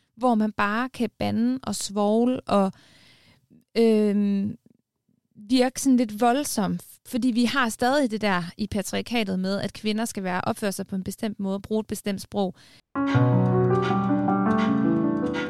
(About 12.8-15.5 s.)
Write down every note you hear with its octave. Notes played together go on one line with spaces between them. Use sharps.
C#4
B2
F#3
F#4
G4
G3
D4
G3
A3
C#3
E3
D4
B3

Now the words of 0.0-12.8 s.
hvor man bare kan bande og svogle og øh, virke sådan lidt voldsom, fordi vi har stadig det der i patriarkatet med, at kvinder skal være opføre sig på en bestemt måde, bruge et bestemt sprog.